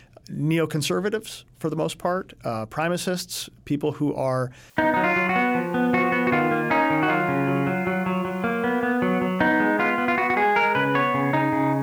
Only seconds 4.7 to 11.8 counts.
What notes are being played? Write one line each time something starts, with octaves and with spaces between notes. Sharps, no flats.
B3 D#4
F#3 D#4
F4
F#3
F#4
B3
F3
B3
F3 F#4
B3
F#4
D#3 F4
A#3
C#4 D#4
D#3
F#4
F#3 F4
C#3
F#3
F#3
F#3
F#3
F#3
A#3
B3
B3
F#3
F#3
B3 D#4
G#3
B3 F4
B3
F4
B3 F#4
F#4
G#3 G#4
G#3 A#4
C#3 B4
B3 C#5
C#3
C#3 D#4
C#3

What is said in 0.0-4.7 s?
neoconservatives for the most part, uh, primacists, people who are